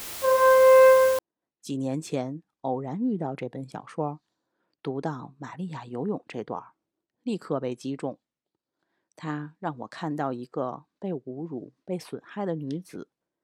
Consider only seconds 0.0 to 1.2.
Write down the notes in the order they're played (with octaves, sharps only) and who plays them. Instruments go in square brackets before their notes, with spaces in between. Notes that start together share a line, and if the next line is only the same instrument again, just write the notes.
[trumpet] C5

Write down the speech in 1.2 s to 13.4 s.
几年前偶然遇到这本小说，读到玛利亚游泳这段，立刻被击中。他让我看到一个被侮辱、被损害的女子，